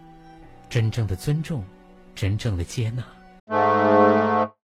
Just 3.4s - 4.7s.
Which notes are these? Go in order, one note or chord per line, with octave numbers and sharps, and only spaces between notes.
G#2 A3